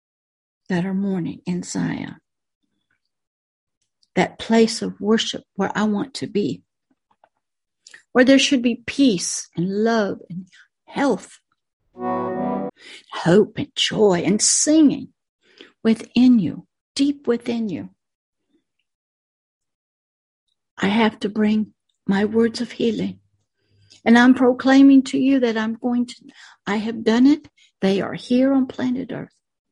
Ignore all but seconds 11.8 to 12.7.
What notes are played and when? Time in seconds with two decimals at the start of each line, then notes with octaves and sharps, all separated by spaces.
11.96 A2 F#3 B3 F#4
12.27 F#2 E3 G3 B3